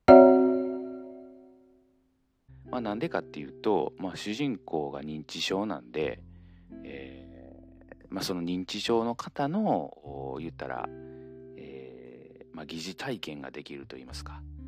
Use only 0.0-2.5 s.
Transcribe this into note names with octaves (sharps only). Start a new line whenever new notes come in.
C4 F#4 C#5 D5 E5 F#5